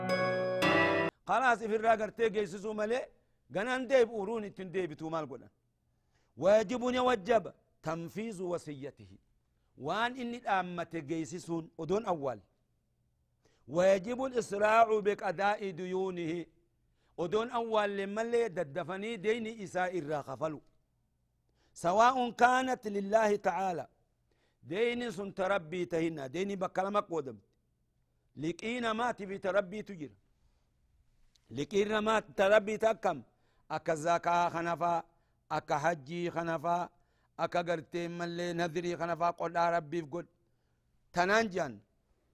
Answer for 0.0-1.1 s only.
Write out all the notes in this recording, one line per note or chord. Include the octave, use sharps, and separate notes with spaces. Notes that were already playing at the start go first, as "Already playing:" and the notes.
Already playing: B2 F#3
C#5
G2 E3 G3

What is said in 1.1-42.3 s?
خلاص في الراقر تيجيسو ملي قنا نديب أوروني تنديب تومال قلن ويجب يوجب تنفيذ وصيته وان إني الأمة جيسسون أدون أول ويجب الإسراع بقضاء ديونه أدون أول لما اللي ددفني دين إساء الراخفلو سواء كانت لله تعالى دين سن تربي تهنا دين بكلمك ودم لقينا ما تبي تربي تجر لقينا ما تربي تكم أكا زكاة خنفا أكا حجي خنفا أكا قرتي ملي نذري خنفا قل ربي قل تنانجان.